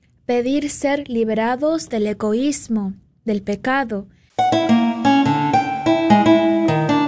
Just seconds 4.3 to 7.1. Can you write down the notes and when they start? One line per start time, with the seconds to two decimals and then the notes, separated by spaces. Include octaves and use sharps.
4.39 F#5
4.52 E4
4.69 A#3
5.05 C#4
5.25 D3
5.53 G5
5.86 E4
6.10 G#3
6.26 E4
6.68 D#3
6.89 D4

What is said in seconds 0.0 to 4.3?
Pedir ser liberados del egoísmo, del pecado,